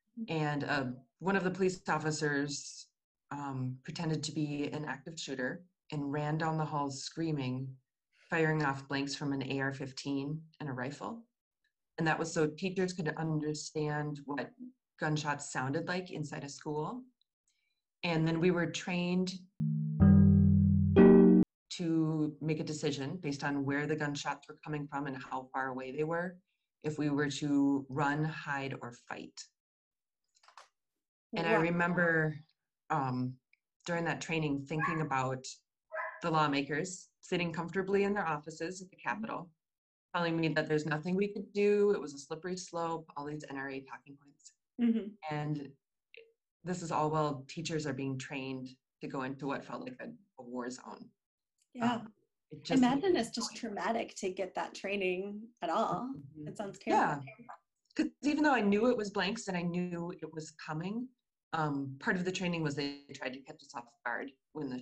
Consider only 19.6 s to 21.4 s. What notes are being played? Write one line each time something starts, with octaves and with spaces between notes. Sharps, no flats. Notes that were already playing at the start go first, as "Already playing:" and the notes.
Already playing: D#3 A3
F#2 D#3 G3
F#3 A#3 D#4 G4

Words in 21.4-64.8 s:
to make a decision based on where the gunshots were coming from and how far away they were if we were to run, hide, or fight. And I remember um, during that training thinking about the lawmakers sitting comfortably in their offices at the Capitol, telling me that there's nothing we could do. It was a slippery slope, all these NRA talking points. Mm-hmm. And this is all while teachers are being trained to go into what felt like a, a war zone. Yeah. Um, Imagine it's just traumatic to get that training at all. Mm-hmm. It sounds terrible. Yeah. Because even though I knew it was blanks and I knew it was coming, um, part of the training was they tried to catch us off guard when the